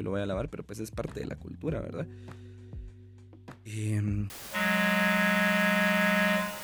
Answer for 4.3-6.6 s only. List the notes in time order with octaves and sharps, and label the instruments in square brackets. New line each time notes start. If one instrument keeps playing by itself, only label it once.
[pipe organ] F#3 G#3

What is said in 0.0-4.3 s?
lo vaya a lavar, pero pues es parte de la cultura, ¿verdad? Em,